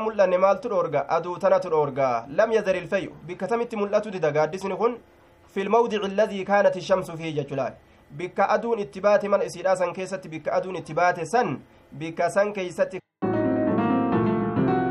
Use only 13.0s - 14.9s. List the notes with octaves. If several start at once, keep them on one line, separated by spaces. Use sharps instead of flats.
A1 A2 F#3 F#4
D#4
C4
D#4
A1 A2 F#3 A3
A#3
C4
C2 A#2 F3 A3
A3
A3
C2 C3 F3 C4
F#4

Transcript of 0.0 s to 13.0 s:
mul'anne maaltu dhoorga aduu tanatu dhoorga lam yazar ilfay'u bikka tamitti mul'atu dida gaaddisni kun fi lmawdici alladii kaanat ishamsu fihi bikka aduun itti baate mana isiidhaa san keessatti bikka aduun itti baate san bikka san keeysatti